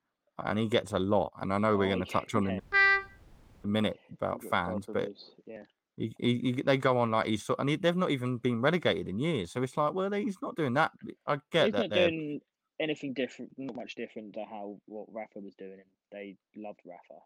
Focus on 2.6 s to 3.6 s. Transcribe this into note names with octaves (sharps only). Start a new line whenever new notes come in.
G4